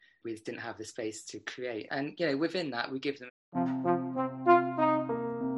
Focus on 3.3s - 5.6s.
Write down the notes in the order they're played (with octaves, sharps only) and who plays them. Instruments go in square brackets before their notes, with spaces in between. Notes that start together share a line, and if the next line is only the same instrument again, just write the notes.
[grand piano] C3 [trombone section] F3
[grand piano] C3 [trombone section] F3
[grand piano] C3 [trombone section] C4
[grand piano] C3 [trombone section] F4
[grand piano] C3 [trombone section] D#4
[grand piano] A#3
C3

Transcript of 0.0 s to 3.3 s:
We didn't have the space to create, and you know, within that, we give them